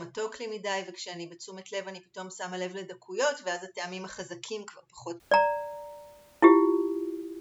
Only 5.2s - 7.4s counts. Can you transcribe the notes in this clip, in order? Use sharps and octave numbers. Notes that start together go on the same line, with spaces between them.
D5 A#5
E4 F4 G4